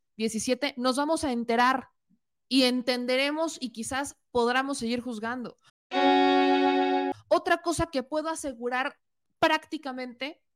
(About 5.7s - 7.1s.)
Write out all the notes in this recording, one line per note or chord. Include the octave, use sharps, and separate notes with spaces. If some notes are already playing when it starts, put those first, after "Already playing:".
C#4 F#4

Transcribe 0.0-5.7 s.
17 nos vamos a enterar y entenderemos y quizás podamos seguir juzgando.